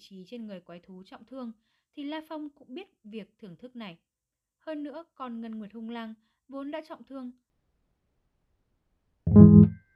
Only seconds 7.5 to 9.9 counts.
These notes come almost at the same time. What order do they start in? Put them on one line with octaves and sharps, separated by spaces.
E2 G#2 G#3 E3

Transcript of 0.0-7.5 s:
trí trên người quái thú trọng thương, thì La Phong cũng biết việc thưởng thức này. Hơn nữa, còn Ngân Nguyệt Hung Lang vốn đã trọng thương,